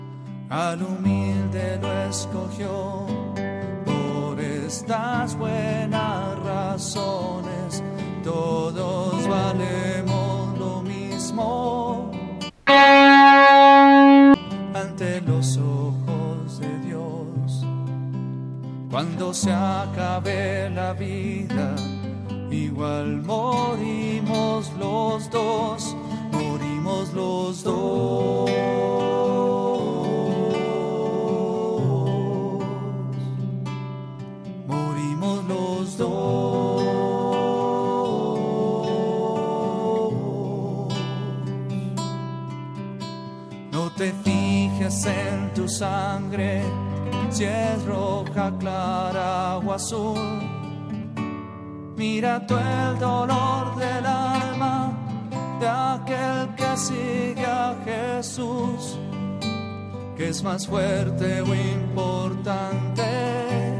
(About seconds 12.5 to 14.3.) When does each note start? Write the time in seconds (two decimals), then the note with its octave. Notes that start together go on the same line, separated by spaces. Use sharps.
12.69 C#4